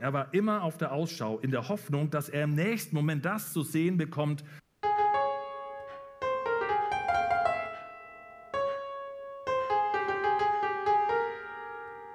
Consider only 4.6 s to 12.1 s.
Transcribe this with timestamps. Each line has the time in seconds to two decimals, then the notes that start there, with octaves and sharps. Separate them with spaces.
4.83 G#4
4.98 G#4
5.14 C#5
6.22 C5
6.46 A#4
6.61 G4
6.69 G#4
6.92 G5
7.08 F5
7.14 G5
7.31 F5
7.45 E5
8.54 C#5
9.47 C5
9.70 G#4
9.94 G4
10.08 G4
10.24 G#4
10.39 G#4
10.63 G4
10.86 G#4
11.09 A#4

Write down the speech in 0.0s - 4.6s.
Er war immer auf der Ausschau in der Hoffnung, dass er im nächsten Moment das zu sehen bekommt,